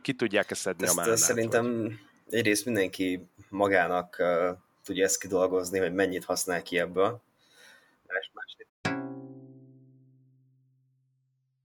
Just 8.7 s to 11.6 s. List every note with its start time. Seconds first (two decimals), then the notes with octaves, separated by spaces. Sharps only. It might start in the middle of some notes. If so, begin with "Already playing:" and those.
8.85 C3 C#4 E4 F#5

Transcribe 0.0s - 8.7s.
ki tudják-e szedni Ezt a málnát? szerintem vagy? Egyrészt mindenki magának uh, tudja ezt kidolgozni, hogy mennyit használ ki ebből. Más, másrészt